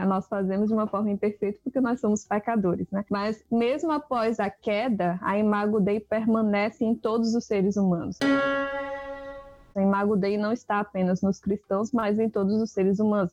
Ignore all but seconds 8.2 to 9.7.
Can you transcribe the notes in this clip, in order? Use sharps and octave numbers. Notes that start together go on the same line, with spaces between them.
C#4